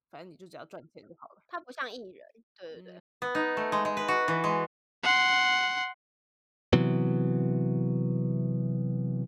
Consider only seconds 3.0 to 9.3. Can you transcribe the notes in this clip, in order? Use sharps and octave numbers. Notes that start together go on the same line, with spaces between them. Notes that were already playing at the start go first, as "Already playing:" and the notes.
B3
D#4
A3
G#3
G#3
B4
F#4
E3
G#3
F#5 C6
C3 E3 F#3 B3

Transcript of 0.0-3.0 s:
反正你就只要赚钱就好了。他不像艺人，对对对。